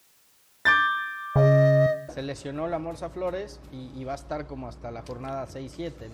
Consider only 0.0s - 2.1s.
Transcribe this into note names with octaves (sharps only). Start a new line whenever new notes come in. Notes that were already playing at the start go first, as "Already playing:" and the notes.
D6 G6 A6
C#3 D#5